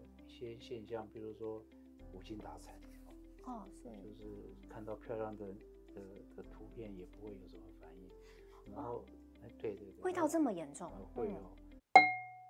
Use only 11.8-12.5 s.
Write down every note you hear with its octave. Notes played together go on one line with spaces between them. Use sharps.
F#5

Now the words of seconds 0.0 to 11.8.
一些现象，比如说无精打采。哦，是，就是看到漂亮的。的的图片也不会有什么反应，然后，哎，对对对，味道这么严重，会有，